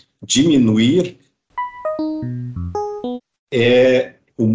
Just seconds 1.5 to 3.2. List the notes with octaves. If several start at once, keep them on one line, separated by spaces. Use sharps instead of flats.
B5
D#5
D#4
B2
F2
G#4
B3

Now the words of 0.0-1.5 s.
diminuir